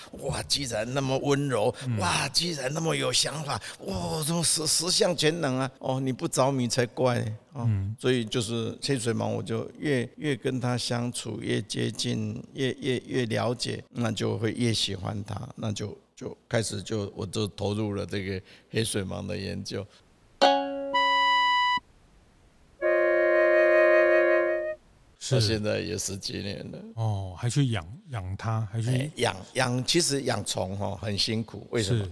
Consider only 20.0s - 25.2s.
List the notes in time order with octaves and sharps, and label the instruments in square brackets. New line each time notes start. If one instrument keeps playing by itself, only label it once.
[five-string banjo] C#4 F#5 G#5
[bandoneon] B5
[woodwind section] F4 C5 C#5 D#5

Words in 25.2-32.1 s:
到现在也十几年了。哦，还去养养它，还去养养，其实养虫哈很辛苦，为什么？